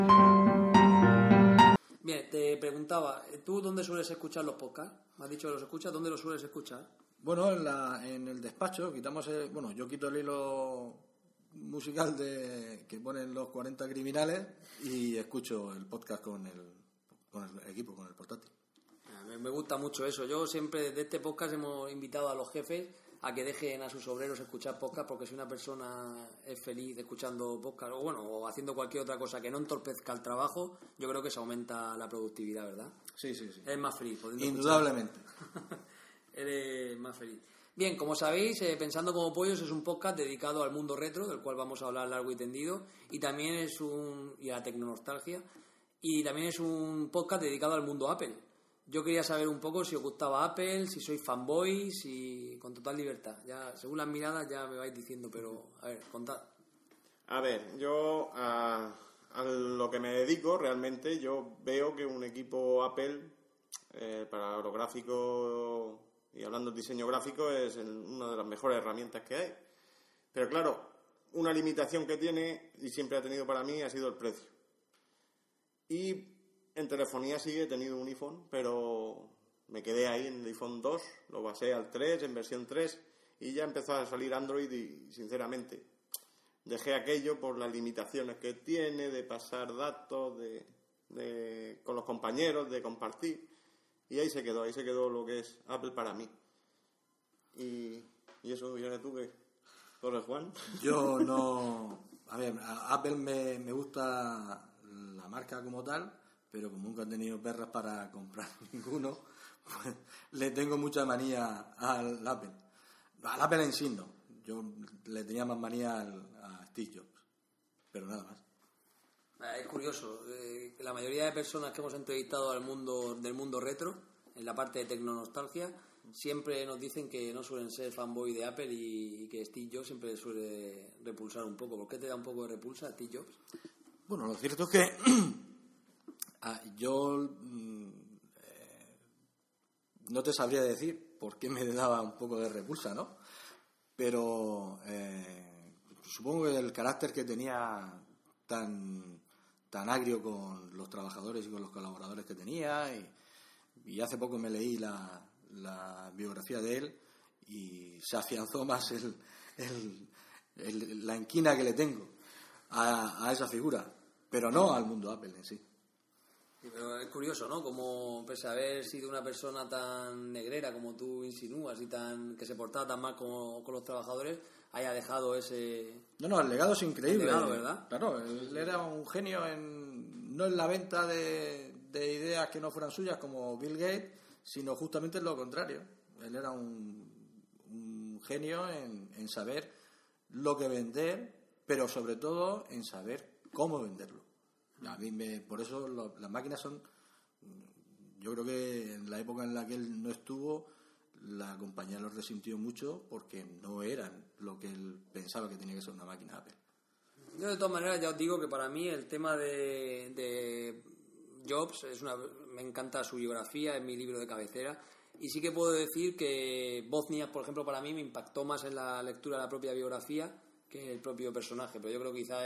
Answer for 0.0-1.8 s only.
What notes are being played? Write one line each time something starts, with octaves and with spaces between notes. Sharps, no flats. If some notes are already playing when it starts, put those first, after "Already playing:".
Already playing: G3
C6
G3
G3
G3 A#5
A#2
G3
G3 A#5